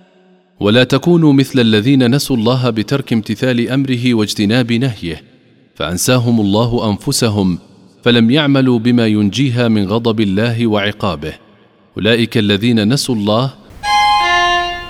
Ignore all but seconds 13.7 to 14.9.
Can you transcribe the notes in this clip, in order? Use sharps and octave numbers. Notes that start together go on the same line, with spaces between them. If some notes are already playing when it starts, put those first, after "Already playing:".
G#5 C6
F4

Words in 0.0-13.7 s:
ولا تكونوا مثل الذين نسوا الله بترك امتثال أمره واجتناب نهيه فأنساهم الله أنفسهم فلم يعملوا بما ينجيها من غضب الله وعقابه. أولئك الذين نسوا الله